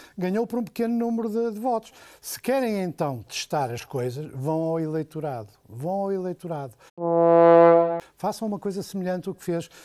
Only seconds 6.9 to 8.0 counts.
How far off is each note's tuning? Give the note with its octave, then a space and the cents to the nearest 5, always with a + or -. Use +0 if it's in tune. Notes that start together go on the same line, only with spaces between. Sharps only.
E3 +35